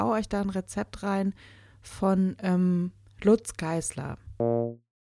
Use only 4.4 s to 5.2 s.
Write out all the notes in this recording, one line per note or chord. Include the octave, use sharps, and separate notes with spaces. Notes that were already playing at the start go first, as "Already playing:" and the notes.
Already playing: A#2